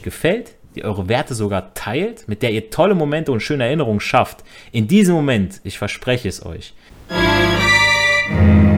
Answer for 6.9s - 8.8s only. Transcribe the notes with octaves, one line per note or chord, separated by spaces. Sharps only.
G#1 F3 D4 E4 G#6
D5 A#5 D6 B6
C2 F2 G#2 D#3